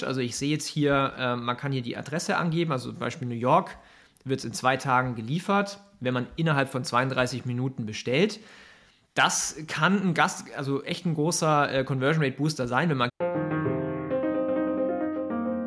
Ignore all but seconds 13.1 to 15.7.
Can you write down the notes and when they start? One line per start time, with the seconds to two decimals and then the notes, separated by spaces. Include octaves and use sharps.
13.20 F3
13.35 D#3
13.51 D#3
13.65 C3
14.11 C4
14.23 D#4
14.34 C4
14.48 C4
14.56 D#4
14.67 C4
14.77 C4
14.89 F4
15.01 D#4
15.16 C4
15.30 A#3
15.45 C4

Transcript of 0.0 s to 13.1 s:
Also ich sehe jetzt hier, äh, man kann hier die Adresse angeben, also zum Beispiel New York wird es in zwei Tagen geliefert wenn man innerhalb von 32 Minuten bestellt. Das kann ein Gast, also echt ein großer äh, Conversion Rate Booster sein, wenn man